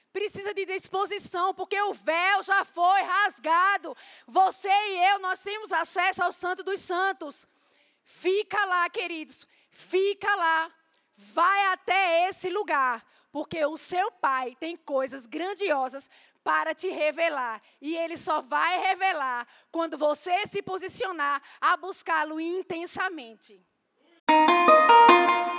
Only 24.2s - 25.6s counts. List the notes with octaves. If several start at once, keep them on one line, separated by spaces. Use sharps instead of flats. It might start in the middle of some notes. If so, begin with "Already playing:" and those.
D#4
F4
D#5
A#4
F4
F4